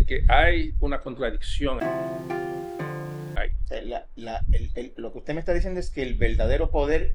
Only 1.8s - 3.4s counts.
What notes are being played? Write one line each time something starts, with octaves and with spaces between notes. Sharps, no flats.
D2 C3 F3 E4 F#4
F4 G4
F2 D3 F3